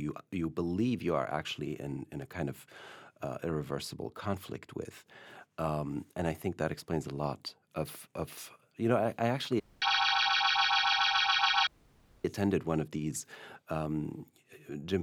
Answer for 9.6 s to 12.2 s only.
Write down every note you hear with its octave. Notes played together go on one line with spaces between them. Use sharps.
G5 G#5 A#5 C#6 E6 F#6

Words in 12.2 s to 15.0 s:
attended one of these. Um, Jim